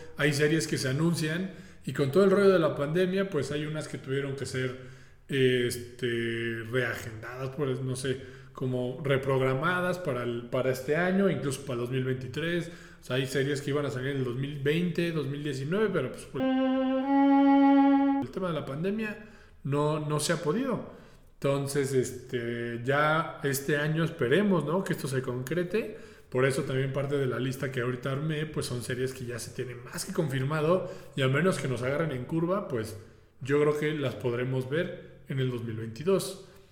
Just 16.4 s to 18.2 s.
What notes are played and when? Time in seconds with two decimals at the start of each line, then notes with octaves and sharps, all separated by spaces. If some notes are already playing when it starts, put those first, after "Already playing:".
Already playing: C4
17.05 C#4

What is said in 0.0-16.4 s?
hay series que se anuncian y con todo el rollo de la pandemia, pues hay unas que tuvieron que ser este, reagendadas, pues no sé, como reprogramadas para, para este año, incluso para el 2023. O sea, hay series que iban a salir en el 2020, 2019, pero pues por